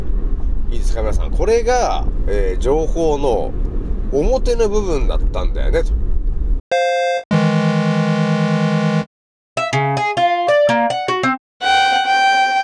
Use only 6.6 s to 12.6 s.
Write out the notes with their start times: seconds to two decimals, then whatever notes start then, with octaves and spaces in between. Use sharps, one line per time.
6.72 C5 F5
7.31 D#3 E3 G#3
9.57 E5
9.73 C#3
9.97 G#4
10.17 F4
10.48 D5
10.69 A#3
10.90 F#5
11.08 F#4
11.23 C4
11.62 F#5 G5
12.05 G5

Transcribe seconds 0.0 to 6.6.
いいですか、皆さん。これが、えー、情報の表の部分だったんだよね、と